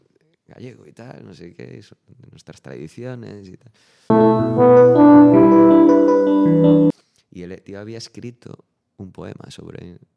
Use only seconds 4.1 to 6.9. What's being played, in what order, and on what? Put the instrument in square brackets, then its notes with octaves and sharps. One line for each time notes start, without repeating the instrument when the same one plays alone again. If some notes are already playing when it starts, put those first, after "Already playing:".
Already playing: [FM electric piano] B2 E4 [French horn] A3
[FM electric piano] E4
B2
[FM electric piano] B2 [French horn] B3
[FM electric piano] B4
[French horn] D4 [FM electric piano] E4
[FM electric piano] B2
[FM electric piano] G3 [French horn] E4
[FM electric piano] B4
D4
B4
B4
D4
E3
D4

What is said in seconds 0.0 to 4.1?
gallego y tal, no sé qué, son de nuestras tradiciones y tal.